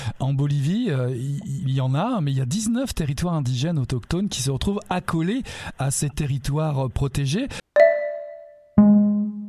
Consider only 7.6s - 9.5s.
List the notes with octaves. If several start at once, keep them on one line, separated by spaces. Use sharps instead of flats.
D5 E5
G#3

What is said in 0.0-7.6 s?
en Bolivie, euh, il y, en a, mais il y a 19 territoires indigènes autochtones qui se retrouvent accolés à ces territoires protégés.